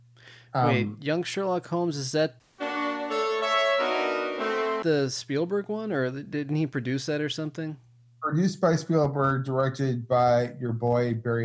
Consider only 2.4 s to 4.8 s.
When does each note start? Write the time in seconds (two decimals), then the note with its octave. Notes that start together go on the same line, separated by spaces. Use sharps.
2.60 A#3 D4 F#4
3.09 A3 A4 C#5
3.42 C#5 E5
3.79 B3 D4 D#4 F#4 A#4 B4
4.38 A3 C4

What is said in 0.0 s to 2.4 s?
Um, wait, Young Sherlock Holmes is that